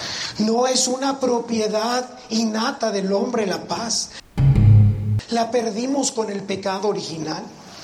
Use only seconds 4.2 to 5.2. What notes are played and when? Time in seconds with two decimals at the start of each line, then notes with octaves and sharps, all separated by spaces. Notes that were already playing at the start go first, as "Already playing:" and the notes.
4.38 C#3
4.55 G#2